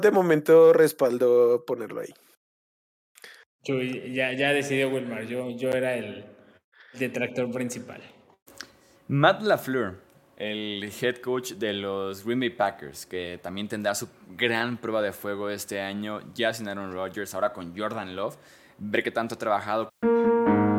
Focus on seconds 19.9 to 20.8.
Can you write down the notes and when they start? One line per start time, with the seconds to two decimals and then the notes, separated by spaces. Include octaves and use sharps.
20.03 A#3
20.24 A#3
20.46 G#2